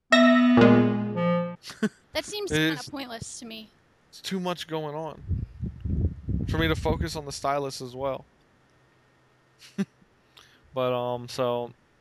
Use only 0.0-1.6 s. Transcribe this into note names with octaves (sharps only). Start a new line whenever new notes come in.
B3 E5 A#6
A#2 G#3
F3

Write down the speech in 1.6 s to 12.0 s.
That seems kind of pointless to me. It's too much going on for me to focus on the stylus as well. but um, so